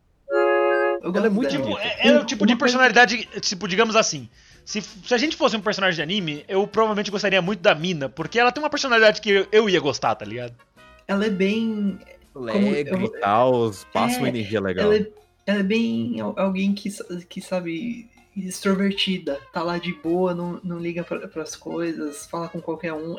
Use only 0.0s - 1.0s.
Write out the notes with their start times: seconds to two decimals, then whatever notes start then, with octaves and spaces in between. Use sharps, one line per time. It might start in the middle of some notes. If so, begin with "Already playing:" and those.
0.29 F4 G#4 C#5 F6
0.69 G6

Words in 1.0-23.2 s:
Eu gosto é muito dela. tipo, bonita. é, é o tipo de personalidade, tipo, digamos assim. Se, se a gente fosse um personagem de anime, eu provavelmente gostaria muito da Mina, porque ela tem uma personalidade que eu, eu ia gostar, tá ligado? Ela é bem. Alegre eu- e tal, passa uma É, energia legal. Ela é, ela é bem al- alguém que, que sabe. extrovertida. Tá lá de boa, não, não liga pra, pras coisas, fala com qualquer um.